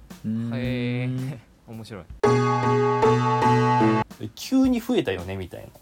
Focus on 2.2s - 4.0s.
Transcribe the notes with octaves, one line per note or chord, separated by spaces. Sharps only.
B2 G#4
B2
B2 A4
B2
A2